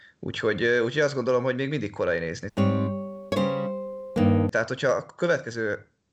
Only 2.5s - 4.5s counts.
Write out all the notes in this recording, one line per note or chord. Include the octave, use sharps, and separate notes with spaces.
G#2 G3 C4 C#5
C#5
C#3 G3 C#4 C5
G2 D#3 A#3